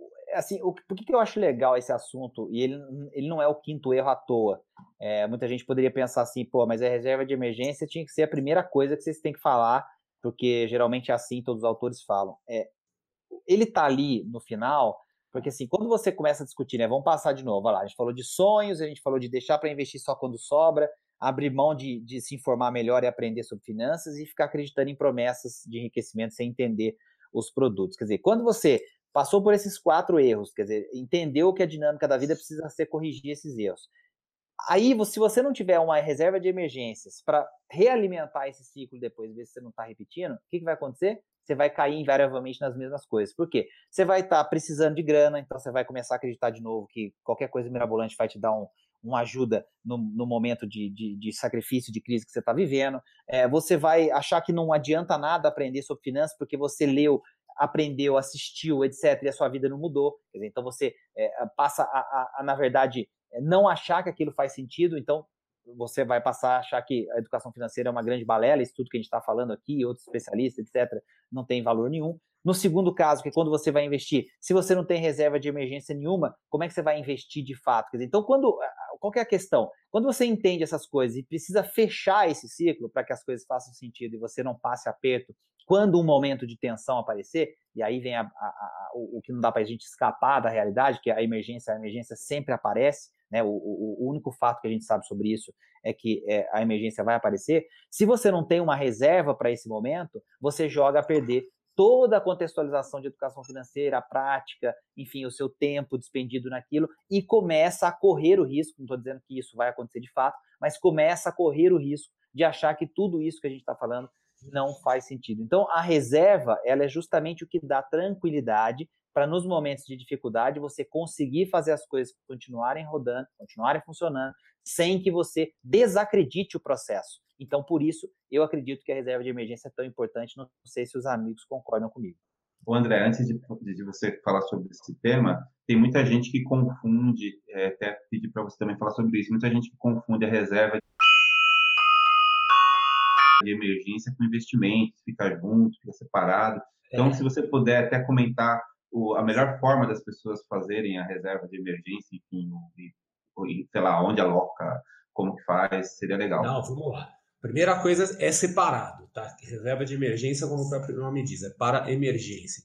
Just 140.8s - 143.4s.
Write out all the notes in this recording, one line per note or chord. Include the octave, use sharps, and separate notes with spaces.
E6 D#7 F7 F#7
D#6
D#6
C#6 F#6 F7
D#6
D#6 F6 A6 D7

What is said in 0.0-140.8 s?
assim, o, por que, que eu acho legal esse assunto? E ele, ele não é o quinto erro à toa. É, muita gente poderia pensar assim, pô, mas a reserva de emergência tinha que ser a primeira coisa que vocês têm que falar, porque geralmente é assim, todos os autores falam. É, ele tá ali no final, porque assim, quando você começa a discutir, né, vamos passar de novo, lá, a gente falou de sonhos, a gente falou de deixar para investir só quando sobra, abrir mão de, de se informar melhor e aprender sobre finanças e ficar acreditando em promessas de enriquecimento sem entender os produtos. Quer dizer, quando você passou por esses quatro erros, quer dizer, entendeu que a dinâmica da vida precisa ser corrigir esses erros. Aí, se você não tiver uma reserva de emergências para realimentar esse ciclo depois, ver se você não está repetindo, o que, que vai acontecer? Você vai cair invariavelmente nas mesmas coisas. Por quê? Você vai estar tá precisando de grana, então você vai começar a acreditar de novo que qualquer coisa mirabolante vai te dar um, uma ajuda no, no momento de, de, de, sacrifício, de crise que você está vivendo. É, você vai achar que não adianta nada aprender sobre finanças porque você leu aprendeu, assistiu, etc., e a sua vida não mudou. Dizer, então você é, passa a, a, a, na verdade, é, não achar que aquilo faz sentido, então você vai passar a achar que a educação financeira é uma grande balela, isso tudo que a gente está falando aqui, outros especialistas, etc., não tem valor nenhum. No segundo caso, que é quando você vai investir, se você não tem reserva de emergência nenhuma, como é que você vai investir de fato? Dizer, então, quando qual é a questão? Quando você entende essas coisas e precisa fechar esse ciclo para que as coisas façam sentido e você não passe aperto quando um momento de tensão aparecer, e aí vem a, a, a, o, que não dá para a gente escapar da realidade, que a emergência, a emergência sempre aparece, né? O, o, o único fato que a gente sabe sobre isso é que é, a emergência vai aparecer. Se você não tem uma reserva para esse momento, você joga a perder toda a contextualização de educação financeira, a prática, enfim, o seu tempo despendido naquilo, e começa a correr o risco, não estou dizendo que isso vai acontecer de fato, mas começa a correr o risco de achar que tudo isso que a gente está falando não faz sentido. Então, a reserva, ela é justamente o que dá tranquilidade para nos momentos de dificuldade você conseguir fazer as coisas continuarem rodando, continuarem funcionando, sem que você desacredite o processo. Então, por isso, eu acredito que a reserva de emergência é tão importante. Não sei se os amigos concordam comigo. O André, antes de, de você falar sobre esse tema, tem muita gente que confunde, é, até pedir para você também falar sobre isso, muita gente que confunde a reserva